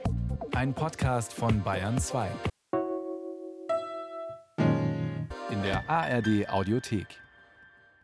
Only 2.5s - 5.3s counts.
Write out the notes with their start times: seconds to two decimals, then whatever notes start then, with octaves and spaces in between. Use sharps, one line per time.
2.73 E4 F#4 C#5
3.69 E5
4.58 F#2 A#2 D#3 F3 G#3 C#4